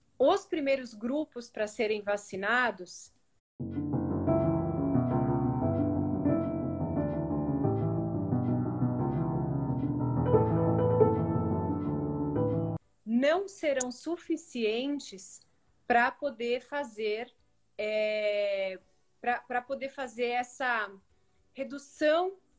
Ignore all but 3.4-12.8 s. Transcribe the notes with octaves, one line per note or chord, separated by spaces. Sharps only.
F#1
D3
F#1
F#2
C#2 E4
E3
C#2
C#3
B2
C#2
C#2
B2
G1 E4
D3
G1
F#2
D4
F#1 E4
D3
F#1
E2
D2 D4
E3
D2
C#3
A1 G4
E3
A1
G2
B2
B1
B1
B2
C#2
E3
C#2
C#3
E1
D3
E1
E2
B4
A1 A4
E3
B4
A1
B4
A2
B4
F#1 A4
E3
F#1
F#2
D3
D2
D2
D3
A1 B4
E3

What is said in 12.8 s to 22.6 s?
não serão suficientes para poder fazer é, para poder fazer essa redução